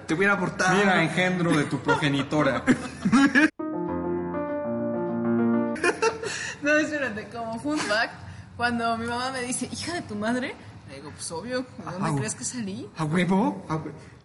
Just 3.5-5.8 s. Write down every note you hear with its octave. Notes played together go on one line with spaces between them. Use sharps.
D#4
F3
F2
F3
F3
D4
D4
A#2
D4
F3
A#2
A#2
A#3
D4